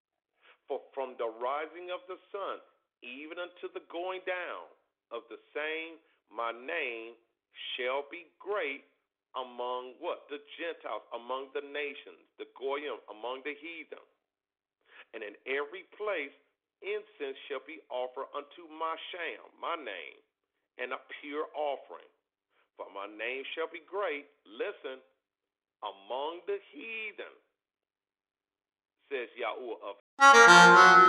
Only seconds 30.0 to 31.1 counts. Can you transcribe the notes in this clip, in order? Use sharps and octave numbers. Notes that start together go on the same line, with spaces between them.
C#4
A#3
F3
F#3